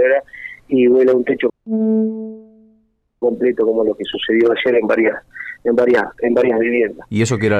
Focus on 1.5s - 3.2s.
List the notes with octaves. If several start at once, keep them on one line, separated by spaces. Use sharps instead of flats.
A3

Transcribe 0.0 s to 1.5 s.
hora y vuela un techo